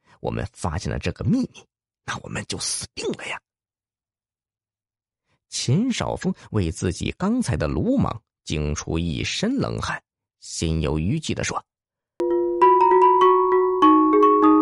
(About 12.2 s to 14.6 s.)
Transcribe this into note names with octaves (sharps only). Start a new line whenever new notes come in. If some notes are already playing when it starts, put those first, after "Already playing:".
Already playing: F4 B4
F4
F#4 B5
A#5
F#4
B5
F#4 C#6
F#4
D#4 C#6
G#4
C#6
D#4 D#6